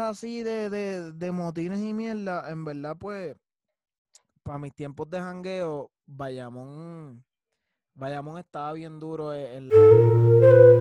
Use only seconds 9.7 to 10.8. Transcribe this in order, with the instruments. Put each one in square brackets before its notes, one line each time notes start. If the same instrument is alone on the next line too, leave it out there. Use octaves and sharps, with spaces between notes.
[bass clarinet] G#2 [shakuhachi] A4
[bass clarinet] A#2 [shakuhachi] A#4
[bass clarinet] A#2
[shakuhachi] C5
B4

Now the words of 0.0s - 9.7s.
así de, de, de motines y mierda. En verdad, pues, para mis tiempos de jangueo, Bayamón, Bayamón estaba bien duro e, en,